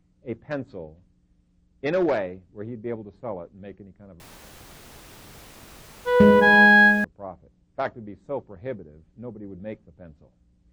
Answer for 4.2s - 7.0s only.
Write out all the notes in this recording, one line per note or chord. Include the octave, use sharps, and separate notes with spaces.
B4
G#3
G#5